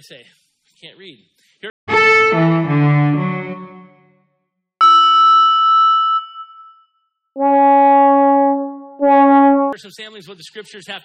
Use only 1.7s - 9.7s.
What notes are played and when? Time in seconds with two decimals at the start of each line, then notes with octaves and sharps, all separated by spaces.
1.90 A4
2.35 E3
2.67 D3
3.16 F#3
4.81 E6
7.39 C#4
9.02 C#4